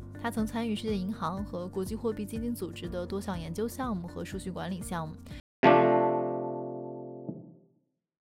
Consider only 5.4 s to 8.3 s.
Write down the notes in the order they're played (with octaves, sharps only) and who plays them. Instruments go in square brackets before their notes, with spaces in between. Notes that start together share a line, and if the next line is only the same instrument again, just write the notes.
[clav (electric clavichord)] C3 F3 A3 D4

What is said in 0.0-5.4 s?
他曾参与世界银行和国际货币基金组织的多项研究项目和数据管理项目，